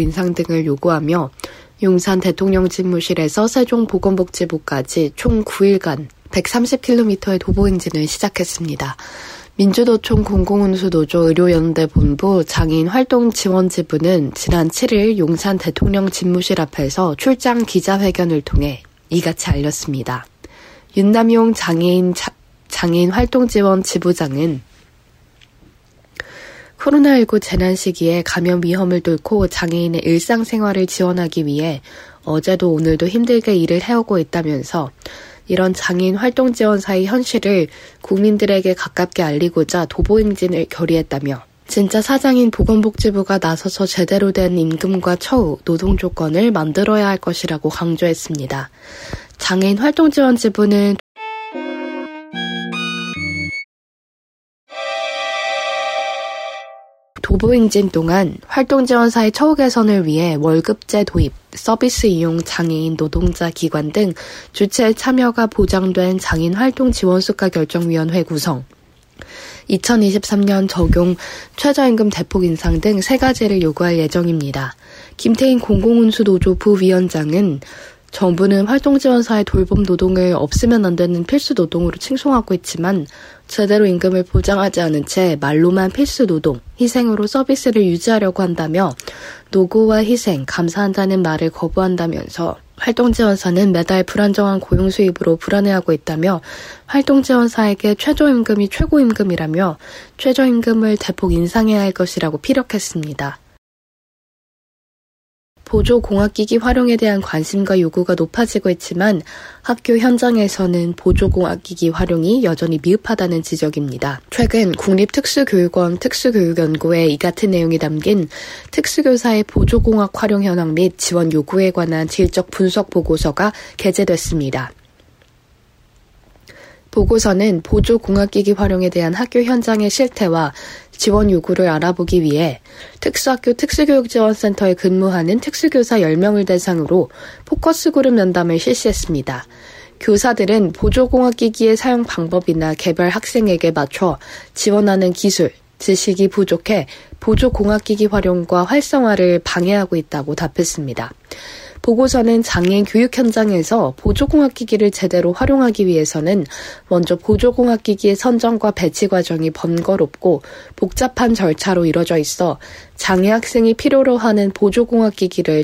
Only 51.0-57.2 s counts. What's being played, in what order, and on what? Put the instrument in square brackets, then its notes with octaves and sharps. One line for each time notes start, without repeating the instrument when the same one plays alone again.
[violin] A4
[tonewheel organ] C4 F4 C#5 [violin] D#4
[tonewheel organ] F3 A#3 [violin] G5 G#6
[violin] D#6 F#6
[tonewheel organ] F#2 E3 D4 [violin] C#7
[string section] C#5 D#5 E5 G5 D6